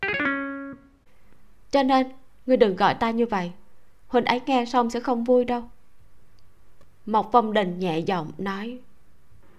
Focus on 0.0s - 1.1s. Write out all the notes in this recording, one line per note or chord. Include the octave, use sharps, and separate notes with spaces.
G4
G#4
C#5
D4
C#4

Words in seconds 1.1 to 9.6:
Cho nên ngươi đừng gọi ta như vậy. Huynh ấy nghe xong sẽ không vui đâu. Mộc phong đình nhẹ giọng nói.